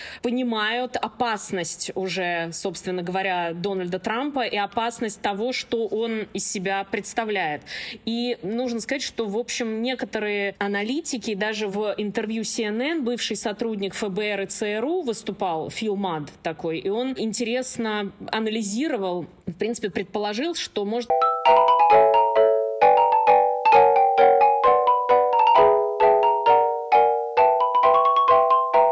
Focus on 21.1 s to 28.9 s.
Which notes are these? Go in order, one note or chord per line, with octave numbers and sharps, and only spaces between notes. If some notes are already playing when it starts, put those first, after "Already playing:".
Already playing: B4 E5 G5
E6
B4 E5 G5 A#5
B5
B5
G#5
A4 C#5 E5 G#5
A#5
A4 C#5 E5
B4 D5 G5 G#5
A#5
A5
B4 D5 G5 G#5
A5
A#4 C#5 F#5 G#5
G5
A#4 C#5 F#5 G5
G#5
B4 D5 F#5 C6
B5
B4 D5 F#5 B5
A#5
A5
A#5
G#4 B4 E5 G5 B5
G#4 B4 E5 G5 A5
A#5
A#4 D5 F#5 A#5
A#4 D5 F#5 G#5
B4 E5 G5 A5
B5
B5
B4 E5 G5 C6
C#6
C#6
C#6
B4 E5 G5 C6
C6
B4 E5 G5 A#5